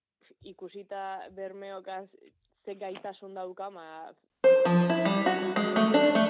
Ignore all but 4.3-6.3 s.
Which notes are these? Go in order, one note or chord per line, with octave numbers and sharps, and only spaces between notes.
C5
F3
E4
G3
F#4
G#3
A3
D4
A3